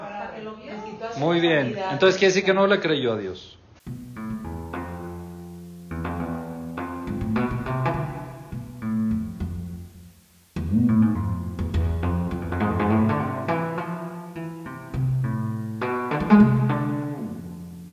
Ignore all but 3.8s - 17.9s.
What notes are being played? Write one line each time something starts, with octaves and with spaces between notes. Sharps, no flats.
B2
A2
G#2
E2
F2
E2
F2
E2
F2
G#2
A2
B2
B2
C3
E3
D3
B2
A2
F2
F2
E2
B2
A2
G#2
F2
E2
E2
F2
F2
E2
F2
G#2
F2
G#2
A2
C3
D3
C3
E3
F3
E3
C3
C3
A2
B2
D3
E3
G#3
C3
D3
F2